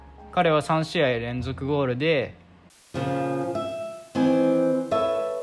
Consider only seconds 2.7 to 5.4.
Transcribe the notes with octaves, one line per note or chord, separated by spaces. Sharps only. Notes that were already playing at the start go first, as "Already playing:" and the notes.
A#2 C#3 F3
E5
D#3 E3 C4 G#5
A4 B4 C#5 E5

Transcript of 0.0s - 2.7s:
彼は3試合連続ゴールで